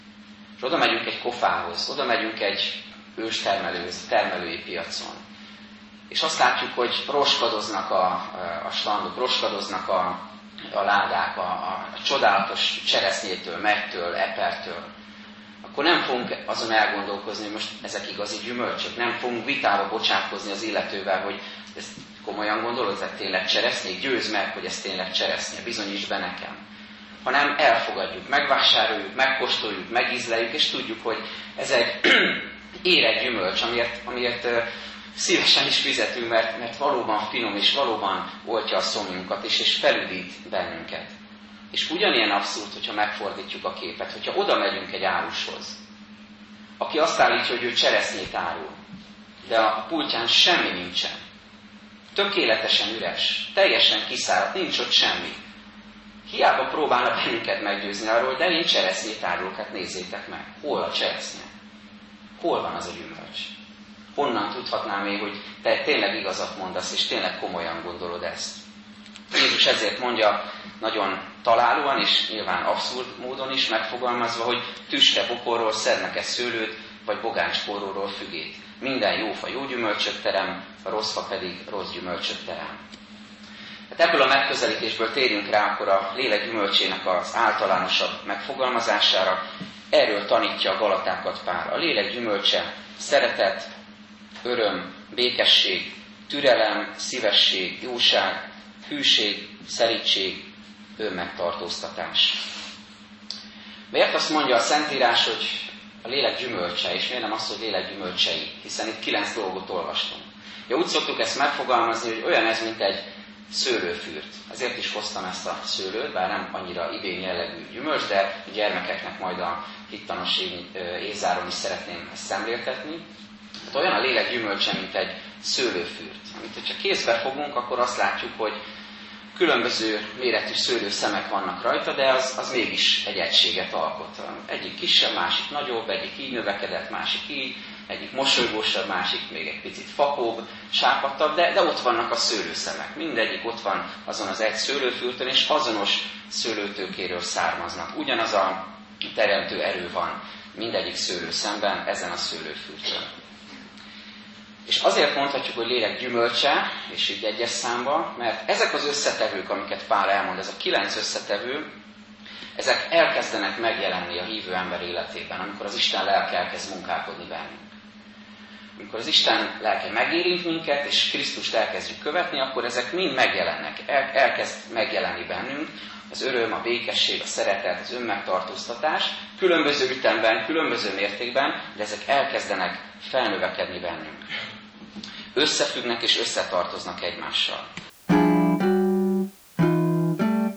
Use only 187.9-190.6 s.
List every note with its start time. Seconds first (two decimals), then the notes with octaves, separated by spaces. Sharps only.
188.09 F3 G3 D4 E4 F4 G#4
188.60 G3 F#4
189.59 E3 D#4 F4
190.19 G3 A3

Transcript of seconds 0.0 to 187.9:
és oda megyünk egy kofához, oda megyünk egy őstermelőhöz, termelői piacon, és azt látjuk, hogy roskadoznak a, a standok, roskadoznak a, a ládák, a, a, a csodálatos cseresznyétől, megtől, epertől, akkor nem fogunk azon elgondolkozni, hogy most ezek igazi gyümölcsök, nem fogunk vitába bocsátkozni az illetővel, hogy ezt komolyan gondolod, ezek tényleg cseresznyék, győz meg, hogy ez tényleg cseresznye, bizonyíts be nekem. Hanem elfogadjuk, megvásároljuk, megkóstoljuk, megízleljük, és tudjuk, hogy ez egy érett gyümölcs, amiért, amiért szívesen is fizetünk, mert, mert valóban finom, és valóban oltja a szomjunkat is, és felüdít bennünket. És ugyanilyen abszurd, hogyha megfordítjuk a képet, hogyha oda megyünk egy árushoz, aki azt állítja, hogy ő cseresznyét árul, de a pultján semmi nincsen. Tökéletesen üres, teljesen kiszáradt, nincs ott semmi. Hiába próbálnak bennünket meggyőzni arról, de én cseresznyét árulok, hát nézzétek meg. Hol a cseresznye? Hol van az a gyümölcs? Honnan tudhatnám én, hogy te tényleg igazat mondasz, és tényleg komolyan gondolod ezt? Jézus ezért mondja nagyon találóan, és nyilván abszurd módon is megfogalmazva, hogy tüske bokorról szednek-e szőlőt, vagy bogáncskorról fügét. Minden jó fa jó gyümölcsöt terem, a rossz fa pedig rossz gyümölcsöt terem. Hát ebből a megközelítésből térjünk rá akkor a lélek gyümölcsének az általánosabb megfogalmazására. Erről tanítja a Galatákat pár. A lélek gyümölcse szeretet, öröm, békesség, türelem, szívesség, jóság, hűség, szerítség, önmegtartóztatás. Miért azt mondja a Szentírás, hogy a lélek gyümölcse, és miért nem az, hogy lélek gyümölcsei? Hiszen itt kilenc dolgot olvastunk. Ja, úgy szoktuk ezt megfogalmazni, hogy olyan ez, mint egy szőlőfürt. Ezért is hoztam ezt a szőlőt, bár nem annyira idén jellegű gyümölcs, de a gyermekeknek majd a hittanosság ézáron is szeretném ezt szemléltetni. Hát olyan a lélek gyümölcse, mint egy szőlőfürt. Amit, hogyha kézbe fogunk, akkor azt látjuk, hogy különböző méretű szőlőszemek vannak rajta, de az, az mégis egy egységet alkot. Egyik kisebb, másik nagyobb, egyik így növekedett, másik így, egyik mosolygósabb, másik még egy picit fakóbb, sápadtabb, de, de ott vannak a szőlőszemek. Mindegyik ott van azon az egy szőlőfürtön, és azonos szőlőtőkéről származnak. Ugyanaz a teremtő erő van mindegyik szőlőszemben ezen a szőlőfürtön. És azért mondhatjuk, hogy lélek gyümölcse, és így egyes számba, mert ezek az összetevők, amiket Pál elmond, ez a kilenc összetevő, ezek elkezdenek megjelenni a hívő ember életében, amikor az Isten lelke elkezd munkálkodni bennünk. Amikor az Isten lelke megérint minket, és Krisztust elkezdjük követni, akkor ezek mind megjelennek, el, elkezd megjelenni bennünk, az öröm, a békesség, a szeretet, az önmegtartóztatás, különböző ütemben, különböző mértékben, de ezek elkezdenek felnövekedni bennünk összefüggnek és összetartoznak egymással.